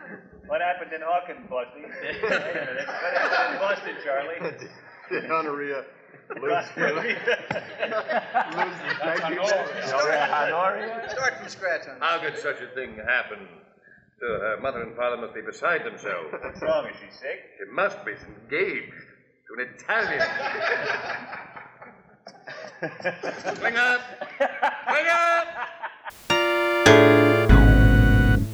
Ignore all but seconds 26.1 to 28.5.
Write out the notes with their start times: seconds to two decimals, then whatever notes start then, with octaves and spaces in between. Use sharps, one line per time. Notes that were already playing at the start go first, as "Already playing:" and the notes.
26.30 F4 D5 A#5
26.86 A2 D4 G#4
27.49 D1 G#1 G#2 B2 C#4 F#5